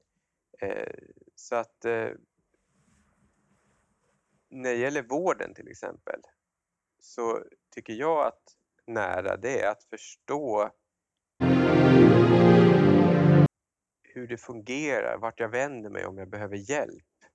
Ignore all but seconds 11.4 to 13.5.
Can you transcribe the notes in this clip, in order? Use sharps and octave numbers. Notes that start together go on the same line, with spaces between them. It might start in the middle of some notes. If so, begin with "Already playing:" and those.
Already playing: F2 C3 D#3 F4
G4
A#2 F3 G#4
G4
G2 D3 F3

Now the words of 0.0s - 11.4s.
Eh, så att eh, när det gäller vården till exempel så tycker jag att nära det är att förstå